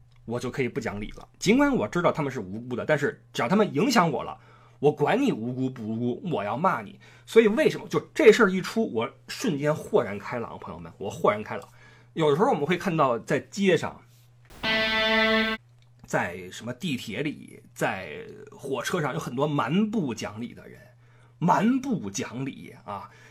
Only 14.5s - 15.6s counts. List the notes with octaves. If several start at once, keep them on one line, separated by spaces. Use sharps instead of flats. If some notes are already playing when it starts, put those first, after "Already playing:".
A3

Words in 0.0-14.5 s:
我就可以不讲理了。尽管我知道他们是无辜的，但是只要他们影响我了，我管你无辜不无辜，我要骂你。所以为什么就这事儿一出，我瞬间豁然开朗，朋友们，我豁然开朗。有的时候我们会看到在街上。